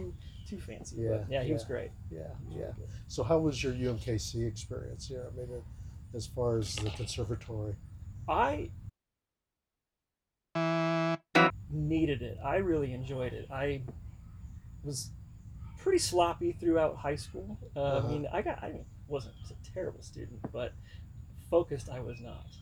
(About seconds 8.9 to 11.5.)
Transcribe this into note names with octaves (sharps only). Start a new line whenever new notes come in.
E3
F2 E3 F#3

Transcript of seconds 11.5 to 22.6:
needed it. I really enjoyed it. I was pretty sloppy throughout high school. Uh, Uh-huh. I mean, I got I wasn't a terrible student, but focused I was not.